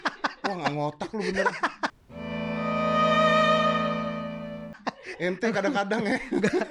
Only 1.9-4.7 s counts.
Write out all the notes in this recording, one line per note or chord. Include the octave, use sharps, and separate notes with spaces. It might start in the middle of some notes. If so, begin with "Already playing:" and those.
E2 A3 D5
D#5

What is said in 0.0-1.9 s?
Wah, nggak ngotak lu bener.